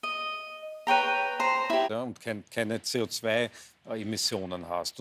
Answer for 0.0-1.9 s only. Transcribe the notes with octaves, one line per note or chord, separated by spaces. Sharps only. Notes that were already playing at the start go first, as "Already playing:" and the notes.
D#5
B4 C#5 G5 A#5
C5 A#5
E4 G4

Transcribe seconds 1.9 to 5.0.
ja, und kein, keine CO2-Emissionen hast.